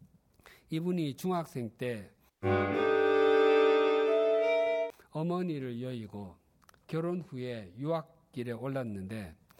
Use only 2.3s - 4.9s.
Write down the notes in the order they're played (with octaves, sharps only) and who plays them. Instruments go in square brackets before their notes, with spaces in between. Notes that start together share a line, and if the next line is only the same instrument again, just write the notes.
[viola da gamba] G2 G#3 [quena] F#4
[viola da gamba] D4 D#4 A4 [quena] G4
[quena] E5
[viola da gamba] A#4